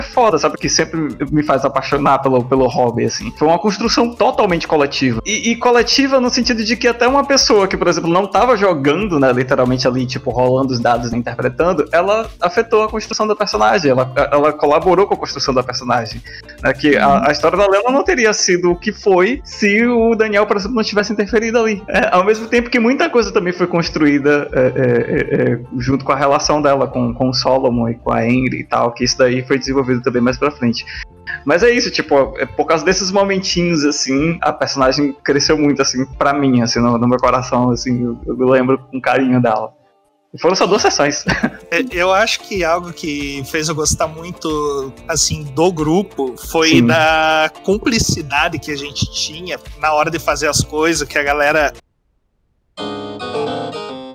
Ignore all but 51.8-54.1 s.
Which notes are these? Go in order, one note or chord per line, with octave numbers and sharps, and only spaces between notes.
C#2 G#2 D4 D#4 D#5 C6
G#2 B3 F#4 D#6
A#2 D3 E3 A3 G#5 D6
A#2 D3 E3 B3 C4
G#3 D#4 A#4 D#5 A#5
C3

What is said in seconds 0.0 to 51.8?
é foda, sabe? Que sempre me faz apaixonar pelo, pelo hobby, assim. Foi uma construção totalmente coletiva. E, e coletiva no sentido de que até uma pessoa que, por exemplo, não tava jogando, né, literalmente ali, tipo, rolando os dados e interpretando, ela afetou a construção da personagem, ela, ela colaborou com a construção da personagem. Né, que a, a história da Lena não teria sido o que foi se o Daniel, por exemplo, não tivesse interferido ali. É, ao mesmo tempo que muita coisa também foi construída é, é, é, é, junto com a relação dela com, com o Solomon e com a Henry e tal, que isso daí foi desenvolvido também mais pra frente. Mas é isso, tipo, é por causa desses momentinhos, assim, a personagem cresceu muito, assim, pra mim, assim, no, no meu coração, assim, eu, eu lembro com carinho dela. E foram só duas sessões. É, Eu acho que algo que fez eu gostar muito, assim, do grupo foi Sim. da cumplicidade que a gente tinha na hora de fazer as coisas, que a galera